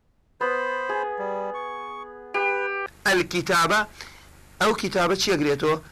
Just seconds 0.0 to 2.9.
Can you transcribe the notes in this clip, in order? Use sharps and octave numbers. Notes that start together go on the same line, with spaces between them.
B3 C5 B5
G#4
G3
C#6
G4 B4